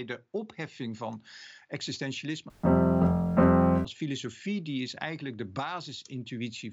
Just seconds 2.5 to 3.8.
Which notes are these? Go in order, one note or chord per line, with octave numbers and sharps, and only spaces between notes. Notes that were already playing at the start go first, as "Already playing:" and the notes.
F2 C3 G3 C4
F1
F2 C3 G3 C4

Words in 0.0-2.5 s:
de opheffing van existentialisme